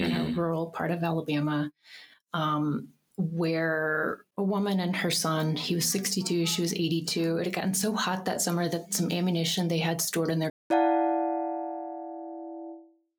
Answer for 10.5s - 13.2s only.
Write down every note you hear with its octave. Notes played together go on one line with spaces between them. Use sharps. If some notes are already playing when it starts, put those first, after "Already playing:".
E4 D5 F5 F#5 A5